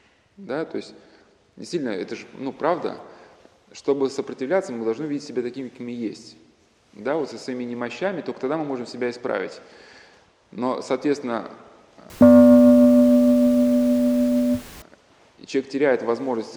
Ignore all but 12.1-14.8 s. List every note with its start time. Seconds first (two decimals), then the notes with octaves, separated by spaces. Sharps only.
12.21 B3 D5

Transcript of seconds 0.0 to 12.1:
Да, то есть, действительно, это же, ну, правда, чтобы сопротивляться, мы должны видеть себя такими, какими есть. Да, вот со своими немощами, только тогда мы можем себя исправить. Но, соответственно,